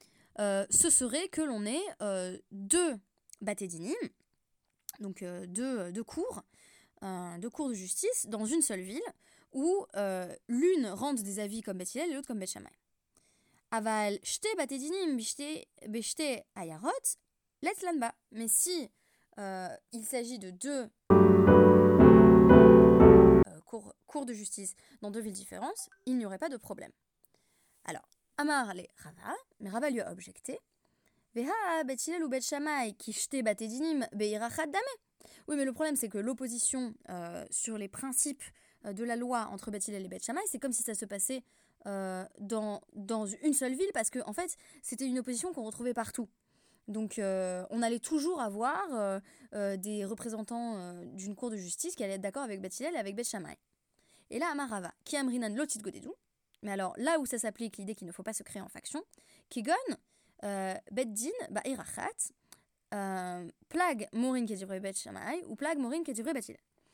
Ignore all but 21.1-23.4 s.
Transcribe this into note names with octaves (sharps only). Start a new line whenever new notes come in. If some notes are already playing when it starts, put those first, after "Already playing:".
Already playing: G2 F#3 A3 G4
G2 F#3 A3 B4
D2 C3 F#3 A3
D2 C3 F#3 A3 B4
C2 C3 F#3 A3 A4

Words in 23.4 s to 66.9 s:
cours, cours, de justice dans deux villes différentes, il n'y aurait pas de problème. Alors, Amar le Rava, mais Rava lui a objecté. Veha Bet ou Bet qui shte batedinim beirachat dame. Oui, mais le problème, c'est que l'opposition euh, sur les principes euh, de la loi entre Beth et Beth c'est comme si ça se passait euh, dans, dans une seule ville, parce qu'en en fait, c'était une opposition qu'on retrouvait partout. Donc, on allait toujours avoir des représentants d'une cour de justice qui allaient être d'accord avec Beth et avec Beth. Et là, Amarava, qui amrinan lotit godedou, mais alors là où ça s'applique l'idée qu'il ne faut pas se créer en faction, Kigon, Bet Din, bah, euh, plague Morin Bet Shamay ou plague Morin Bet